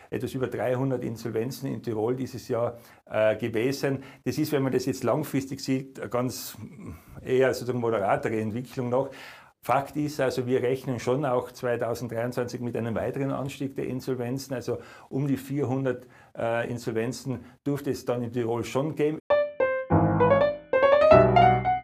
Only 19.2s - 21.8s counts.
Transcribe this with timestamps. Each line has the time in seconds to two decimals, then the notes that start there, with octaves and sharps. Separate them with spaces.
19.30 D5
19.60 C5
19.90 G#1 G#2 E3
20.20 B4
20.30 C#5
20.41 D5
20.73 C5
20.83 C#5
20.92 D5
21.01 D#5
21.11 B1 B2 G3 B3 E5
21.36 F5
21.42 F#5
21.65 F#5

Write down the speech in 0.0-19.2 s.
etwas über 300 Insolvenzen in Tirol dieses Jahr gewesen. Das ist, wenn man das jetzt langfristig sieht, ganz eher sozusagen moderatere Entwicklung noch. Fakt ist also, wir rechnen schon auch 2023 mit einem weiteren Anstieg der Insolvenzen. Also um die 400 äh, Insolvenzen dürfte es dann in Tirol schon geben.